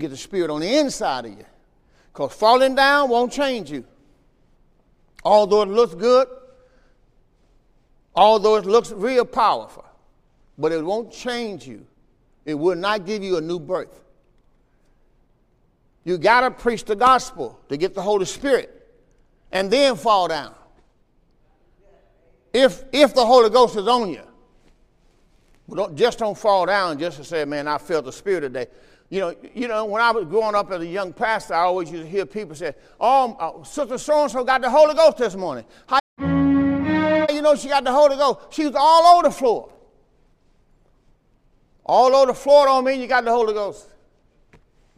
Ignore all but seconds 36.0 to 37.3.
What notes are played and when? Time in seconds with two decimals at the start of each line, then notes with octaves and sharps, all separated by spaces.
36.21 E2 C#3 E3 C#4
36.52 G#2 D#3 F#3
36.86 G#2 F#3 D#4